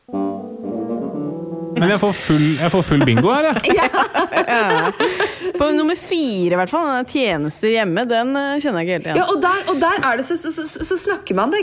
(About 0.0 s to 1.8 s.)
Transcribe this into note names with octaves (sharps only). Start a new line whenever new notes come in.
B3
G2 A#3 C4
A3 B3
G2 G#3 A#3
A#2
A2
G#3 A#3
A#2
C#3 F#3 G#3
D3 E3 F#3
E3
F3
E3